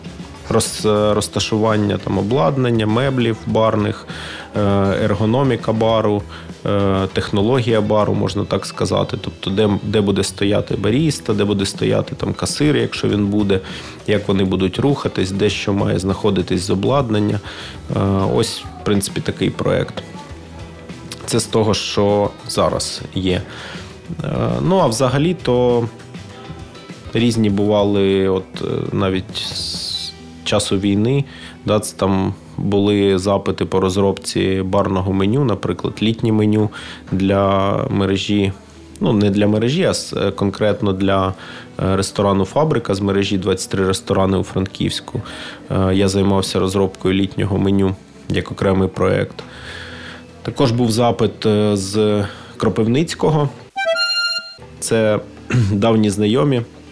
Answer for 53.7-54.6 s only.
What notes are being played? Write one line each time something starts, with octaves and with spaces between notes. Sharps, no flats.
G5
E5
F6